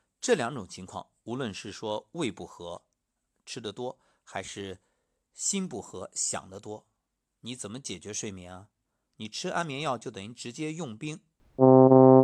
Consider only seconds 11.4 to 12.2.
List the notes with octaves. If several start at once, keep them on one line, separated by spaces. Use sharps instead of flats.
C3
C3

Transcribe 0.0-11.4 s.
这两种情况，无论是说胃不和，吃的多，还是心不和，想得多，你怎么解决睡眠啊？你吃安眠药就等于直接用兵，